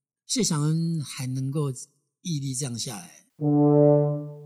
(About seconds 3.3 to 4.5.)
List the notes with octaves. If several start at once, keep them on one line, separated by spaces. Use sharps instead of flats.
D3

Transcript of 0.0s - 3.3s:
谢长恩还能够屹立这样下来？